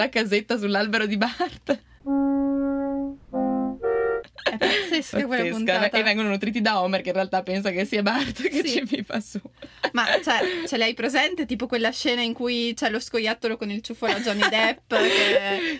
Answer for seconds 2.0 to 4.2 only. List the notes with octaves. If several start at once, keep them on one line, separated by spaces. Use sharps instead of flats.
C#4
F3 G#3 C4
F#3 F4 G4 A4 A#4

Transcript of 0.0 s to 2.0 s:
la casetta sull'albero di Bart.